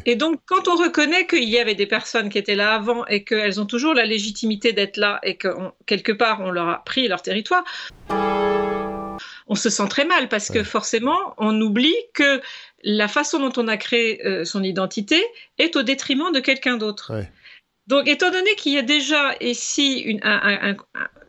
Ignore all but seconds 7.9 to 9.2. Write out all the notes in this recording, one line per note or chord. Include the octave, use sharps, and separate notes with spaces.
E3 G3 G#4 A4 D5